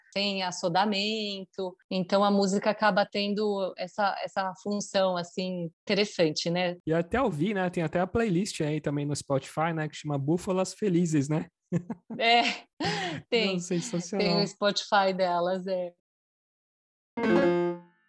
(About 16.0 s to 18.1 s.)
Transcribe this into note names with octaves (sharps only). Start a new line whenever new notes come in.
A#3
A3
F3
C#4
F3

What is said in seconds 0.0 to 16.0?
sem assodamento. Então a música acaba tendo essa, essa função assim interessante, né? E até ouvi, né? Tem até a playlist aí também no Spotify, né, que chama Búfalas Felizes, né? É, tem. Não, sensacional. Tem o Spotify delas, é.